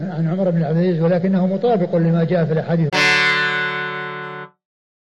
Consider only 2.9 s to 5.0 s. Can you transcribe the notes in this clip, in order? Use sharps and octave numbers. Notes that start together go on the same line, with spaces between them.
D3 F#3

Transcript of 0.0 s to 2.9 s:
عن عمر بن عبد العزيز ولكنه مطابق لما جاء في الأحاديث